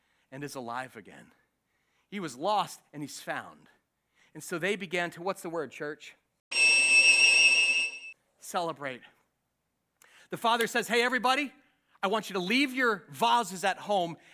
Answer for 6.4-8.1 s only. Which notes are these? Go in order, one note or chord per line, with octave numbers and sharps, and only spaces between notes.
E7 F7